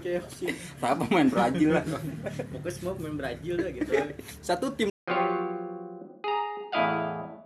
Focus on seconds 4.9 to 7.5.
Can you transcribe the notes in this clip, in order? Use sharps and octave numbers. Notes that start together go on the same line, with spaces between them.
F3 F#3 B3 F4 G4 C#5
G#4 A#5
E2 A2 E4 D#5 F5 F#5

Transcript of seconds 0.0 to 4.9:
Chelsea. siapa main Brazil lah Pokoknya semua main Brazil dah gitu. Satu tim